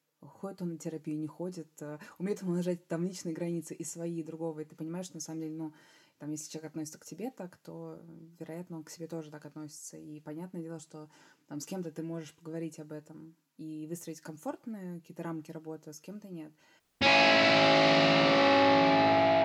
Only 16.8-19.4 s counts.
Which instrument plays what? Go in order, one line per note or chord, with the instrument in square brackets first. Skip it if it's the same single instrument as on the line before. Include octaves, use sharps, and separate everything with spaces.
[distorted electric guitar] C#4 E4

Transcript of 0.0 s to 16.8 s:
ходит он на терапию, не ходит, э, умеет он умножать там личные границы и свои, и другого, и ты понимаешь, что на самом деле, ну, там, если человек относится к тебе так, то, вероятно, он к себе тоже так относится. И понятное дело, что там с кем-то ты можешь поговорить об этом и выстроить комфортные какие-то рамки работы, а с кем-то нет.